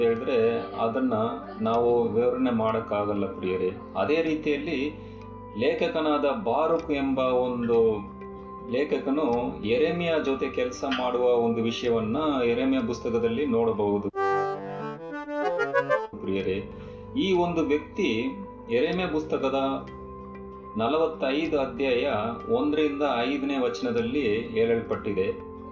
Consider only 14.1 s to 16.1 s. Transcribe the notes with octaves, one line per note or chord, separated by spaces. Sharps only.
G2 G4
D3
G2
D3
A3
E3
D4
D4
F3 F#4 G#4
C#3 G#4 A#4
C#3 B4 C#5
A3 C5 D5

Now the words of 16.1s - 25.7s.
ಪ್ರಿಯರೇ. ಈ ಒಂದು ವ್ಯಕ್ತಿ ಎರೆಮೆ ಪುಸ್ತಕದ ನಲವತ್ತೈದು ಅಧ್ಯಾಯ ಒಂದರಿಂದ ಐದನೇ ವಚನದಲ್ಲಿ ಹೇಳಲ್ಪಟ್ಟಿದೆ.